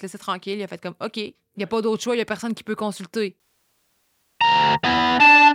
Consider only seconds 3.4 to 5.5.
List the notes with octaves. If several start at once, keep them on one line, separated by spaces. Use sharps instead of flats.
D2 A#5
B3 E4
D4 A5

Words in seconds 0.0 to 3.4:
te laisser tranquille. Il a fait comme OK. Il n'y a pas d'autre choix, il n'y a personne qui peut consulter.